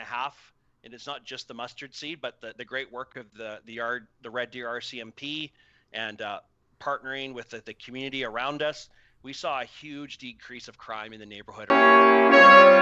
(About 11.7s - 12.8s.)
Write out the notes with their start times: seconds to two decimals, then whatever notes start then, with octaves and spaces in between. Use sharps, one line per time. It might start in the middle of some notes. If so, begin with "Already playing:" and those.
Already playing: A#3 C#4 E4 G4 C#5
12.30 G3 C4 F4 C#5